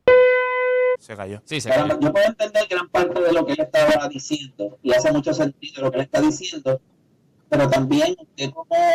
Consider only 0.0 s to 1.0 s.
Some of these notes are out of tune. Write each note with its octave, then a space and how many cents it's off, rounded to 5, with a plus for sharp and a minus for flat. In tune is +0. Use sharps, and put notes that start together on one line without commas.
B4 +30